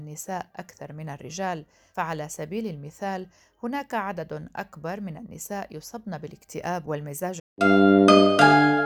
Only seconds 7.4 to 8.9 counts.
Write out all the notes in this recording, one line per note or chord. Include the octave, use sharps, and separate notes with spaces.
G2 F5
D#5
D3 F5 G#5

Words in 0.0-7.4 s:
النساء أكثر من الرجال. فعلى سبيل المثال هناك عدد أكبر من النساء يصبن بالاكتئاب والمزاج